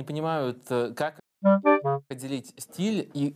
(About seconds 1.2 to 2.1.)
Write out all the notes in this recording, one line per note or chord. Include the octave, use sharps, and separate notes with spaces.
G3
D4 G4 D5
C#3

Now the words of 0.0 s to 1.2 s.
не понимают, э, как